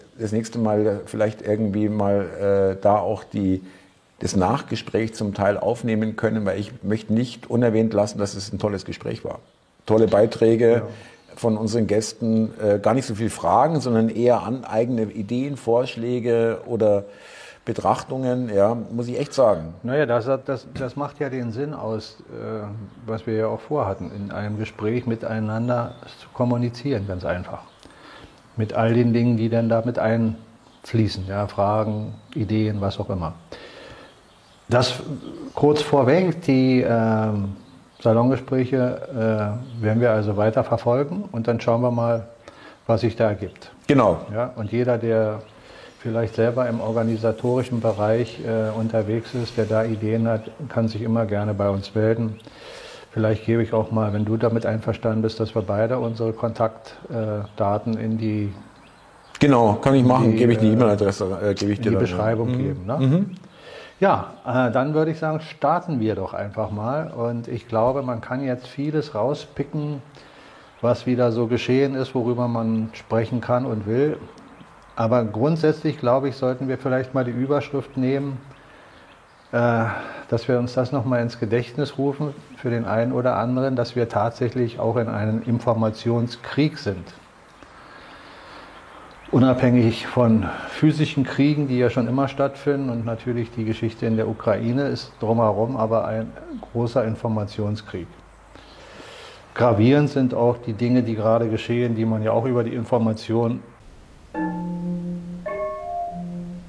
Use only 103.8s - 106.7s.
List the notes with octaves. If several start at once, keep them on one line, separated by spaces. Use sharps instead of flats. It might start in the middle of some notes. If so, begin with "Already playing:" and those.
F3 D#4 B4
G4 D#5
F5
F3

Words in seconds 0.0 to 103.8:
das nächste Mal vielleicht irgendwie mal äh, da auch die, das Nachgespräch zum Teil aufnehmen können, weil ich möchte nicht unerwähnt lassen, dass es ein tolles Gespräch war. Tolle Beiträge ja. von unseren Gästen, äh, gar nicht so viel Fragen, sondern eher an eigene Ideen, Vorschläge oder Betrachtungen, ja, muss ich echt sagen. Naja, das, das, das macht ja den Sinn aus, äh, was wir ja auch vorhatten, in einem Gespräch miteinander zu kommunizieren, ganz einfach. Mit all den Dingen, die dann damit einfließen, ja, Fragen, Ideen, was auch immer. Das kurz vorweg, die äh, Salongespräche äh, werden wir also weiter verfolgen und dann schauen wir mal, was sich da ergibt. Genau. Ja, und jeder, der vielleicht selber im organisatorischen Bereich äh, unterwegs ist, der da Ideen hat, kann sich immer gerne bei uns melden. Vielleicht gebe ich auch mal, wenn du damit einverstanden bist, dass wir beide unsere Kontaktdaten in die Genau, kann ich machen. Die, gebe ich die äh, E-Mail-Adresse, äh, gebe ich in dir die dann, Beschreibung ja. Mhm. geben. Ne? Mhm. Ja, äh, dann würde ich sagen, starten wir doch einfach mal. Und ich glaube, man kann jetzt vieles rauspicken, was wieder so geschehen ist, worüber man sprechen kann und will. Aber grundsätzlich, glaube ich, sollten wir vielleicht mal die Überschrift nehmen, äh, dass wir uns das nochmal ins Gedächtnis rufen für den einen oder anderen, dass wir tatsächlich auch in einem Informationskrieg sind unabhängig von physischen Kriegen, die ja schon immer stattfinden und natürlich die Geschichte in der Ukraine ist drumherum aber ein großer Informationskrieg. Gravierend sind auch die Dinge, die gerade geschehen, die man ja auch über die Information,